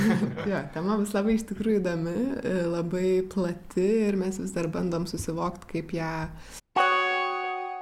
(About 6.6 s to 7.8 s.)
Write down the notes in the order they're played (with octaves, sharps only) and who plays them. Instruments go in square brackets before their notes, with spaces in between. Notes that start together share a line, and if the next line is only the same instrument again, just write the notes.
[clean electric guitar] F#4 [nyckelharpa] C#5 [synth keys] F#5 G5 D#6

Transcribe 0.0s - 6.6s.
jo, tema bus labai iš tikrųjų įdomi, e, labai plati ir mes vis dar bandom susivokti, kaip ją